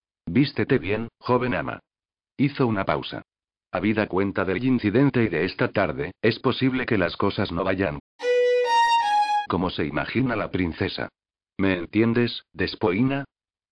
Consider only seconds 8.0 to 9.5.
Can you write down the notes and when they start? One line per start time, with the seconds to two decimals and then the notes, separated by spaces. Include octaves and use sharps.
8.20 B4
8.66 A#5
9.02 G#5